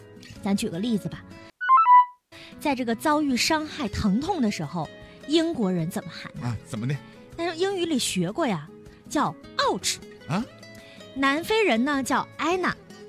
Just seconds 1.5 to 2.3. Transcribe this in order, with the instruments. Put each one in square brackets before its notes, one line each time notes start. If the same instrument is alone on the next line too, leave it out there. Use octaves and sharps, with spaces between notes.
[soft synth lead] F#6
C6
E6
B5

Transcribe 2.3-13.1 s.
在这个遭遇伤害、疼痛的时候，英国人怎么喊呢？啊，怎么的？但是英语里学过呀，叫 ouch 啊。南非人呢叫 Anna，